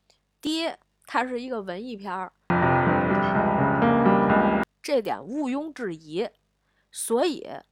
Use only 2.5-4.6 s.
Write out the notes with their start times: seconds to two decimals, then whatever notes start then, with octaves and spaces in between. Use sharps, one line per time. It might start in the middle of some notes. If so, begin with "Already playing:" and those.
Already playing: G1 F2 C3 F3
2.62 C3
2.87 G1
3.10 G3
3.35 C#2
3.58 C#3
3.82 A#3
4.05 G3
4.29 C#2